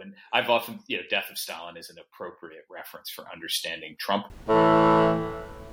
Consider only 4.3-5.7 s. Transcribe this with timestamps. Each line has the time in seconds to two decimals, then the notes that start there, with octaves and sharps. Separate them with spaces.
4.47 A2 E3 A4